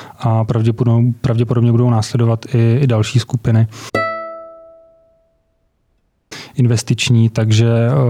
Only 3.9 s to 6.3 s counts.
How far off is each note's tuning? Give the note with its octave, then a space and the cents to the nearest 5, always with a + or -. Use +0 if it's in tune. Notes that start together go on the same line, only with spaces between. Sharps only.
E5 -5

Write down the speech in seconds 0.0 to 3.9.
a pravděpodobně, pravděpodobně budou následovat i, i další skupiny